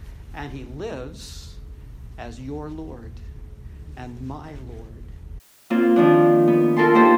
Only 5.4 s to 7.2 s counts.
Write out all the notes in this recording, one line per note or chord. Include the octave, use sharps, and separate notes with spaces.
A#3 C4 F4
D#3 F3 D4
B3
F4 A4 A#4 A5 C6
A#3 D#4 G4 A4 C5